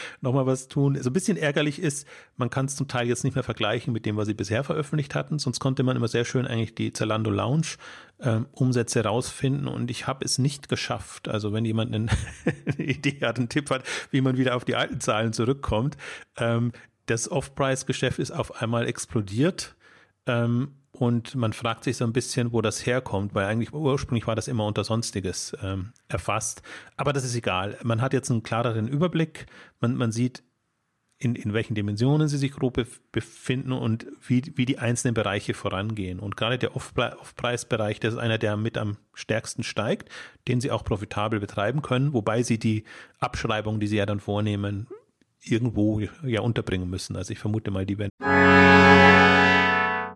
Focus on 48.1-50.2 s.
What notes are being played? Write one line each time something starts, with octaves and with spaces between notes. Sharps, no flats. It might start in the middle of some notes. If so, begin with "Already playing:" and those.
F#2 C#3 A3 B3 G#5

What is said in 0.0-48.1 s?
noch mal was tun. So ein bisschen ärgerlich ist, man kann es zum Teil jetzt nicht mehr vergleichen mit dem, was sie bisher veröffentlicht hatten. Sonst konnte man immer sehr schön eigentlich die Zalando Lounge ähm, Umsätze rausfinden und ich habe es nicht geschafft. Also wenn jemand eine, eine Idee hat, einen Tipp hat, wie man wieder auf die alten Zahlen zurückkommt. Ähm, das Off-Price-Geschäft ist auf einmal explodiert. Ähm, und man fragt sich so ein bisschen, wo das herkommt, weil eigentlich ursprünglich war das immer unter Sonstiges ähm, erfasst. Aber das ist egal. Man hat jetzt einen klareren Überblick. Man, man sieht, in, in welchen Dimensionen sie sich grob befinden und wie, wie die einzelnen Bereiche vorangehen. Und gerade der Off-Preis-Bereich, das ist einer, der mit am stärksten steigt, den sie auch profitabel betreiben können, wobei sie die Abschreibung, die sie ja dann vornehmen, irgendwo ja unterbringen müssen. Also ich vermute mal, die werden